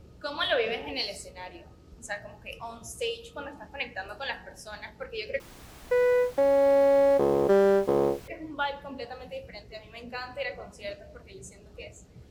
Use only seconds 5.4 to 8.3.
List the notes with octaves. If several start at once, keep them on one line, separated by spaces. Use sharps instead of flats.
B4
C#4
C#2
G3
C#2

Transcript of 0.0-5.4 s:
¿Cómo lo vives en el escenario? O sea, como que on stage cuando estás conectando con las personas, porque yo creo